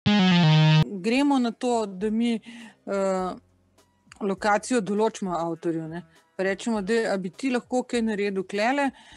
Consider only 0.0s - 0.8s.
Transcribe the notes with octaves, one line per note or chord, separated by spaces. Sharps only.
G#3
F#3
F3
D#3